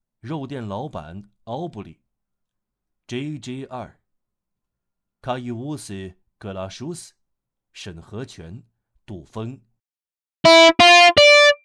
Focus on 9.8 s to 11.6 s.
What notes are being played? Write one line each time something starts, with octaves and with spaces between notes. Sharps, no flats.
E4
F4
D5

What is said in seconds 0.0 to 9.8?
肉店老板奥布里，J J 二，卡伊乌斯格拉舒斯，审核权，杜峰，